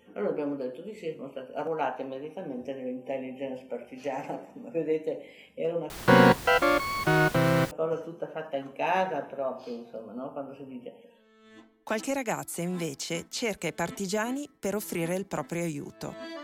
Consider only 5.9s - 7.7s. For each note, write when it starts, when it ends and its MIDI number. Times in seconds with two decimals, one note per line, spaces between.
6.08 6.32 48
6.08 6.32 54
6.08 6.32 58
6.08 6.32 59
6.08 6.32 61
6.47 6.57 71
6.47 6.57 76
6.47 6.57 77
6.47 6.57 79
6.62 6.78 62
6.62 6.78 65
6.62 6.78 73
6.80 7.03 85
7.07 7.28 51
7.07 7.28 66
7.34 7.65 48
7.34 7.65 52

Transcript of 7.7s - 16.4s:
cosa tutta fatta in casa proprio, insomma, no? quando si dice Qualche ragazza invece cerca i partigiani per offrire il proprio aiuto,